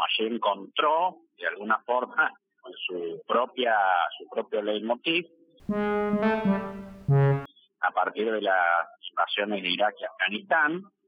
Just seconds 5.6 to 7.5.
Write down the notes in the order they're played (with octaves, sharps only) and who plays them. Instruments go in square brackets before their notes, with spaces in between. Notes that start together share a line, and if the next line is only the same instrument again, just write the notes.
[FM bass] G#3
G#3
A3
G3
C#3